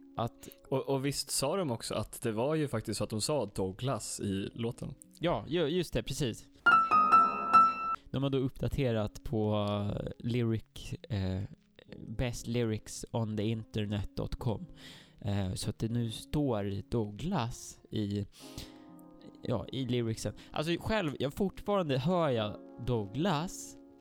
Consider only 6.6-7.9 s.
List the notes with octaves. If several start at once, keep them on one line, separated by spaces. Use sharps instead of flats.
F6
E6
D#6
E6
E6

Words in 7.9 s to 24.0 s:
De har då uppdaterat på uh, lyric, eh, best lyrics on the internet.com. Eh, så att det nu står Douglas i, ja, i lyricsen. Alltså själv, jag fortfarande hör jag Douglas